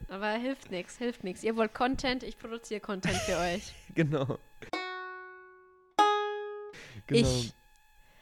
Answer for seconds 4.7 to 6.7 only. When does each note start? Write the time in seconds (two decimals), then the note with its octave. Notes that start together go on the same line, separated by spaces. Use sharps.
4.73 F#4
5.99 G#4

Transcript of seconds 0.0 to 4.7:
Aber hilft nichts, hilft nichts. Ihr wollt Content, ich produziere Content für euch. Genau.